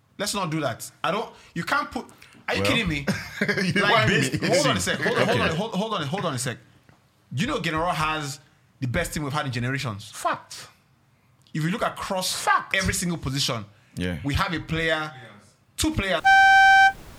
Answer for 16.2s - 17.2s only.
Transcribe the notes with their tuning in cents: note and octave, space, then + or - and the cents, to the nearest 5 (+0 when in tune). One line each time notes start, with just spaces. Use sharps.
G5 -15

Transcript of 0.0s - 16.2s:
Let's not do that. I don't. You can't put. Are you Well. kidding me? You like, hold on a sec. Hold on, hold on, hold, hold on, hold on a sec. You know, General has the best team we've had in generations. Fact. If you look across Fact. every single position, Yeah. we have a player, two players.